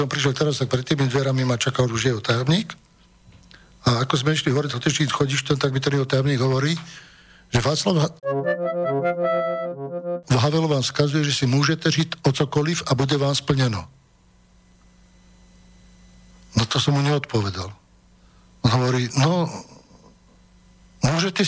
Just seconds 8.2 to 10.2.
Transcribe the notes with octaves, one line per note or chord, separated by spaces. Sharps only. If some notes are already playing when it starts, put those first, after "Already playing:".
C#3 C#5
F3
D5
F3
E5
F3
C#3 E5
F3
F5
F3
E5
F3
F3
F3
C#3
F3
F3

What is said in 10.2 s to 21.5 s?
Havel vám skazuje, že si môžete žiť o cokoliv a bude vám splneno. No to som mu neodpovedal. On hovorí, no, môžete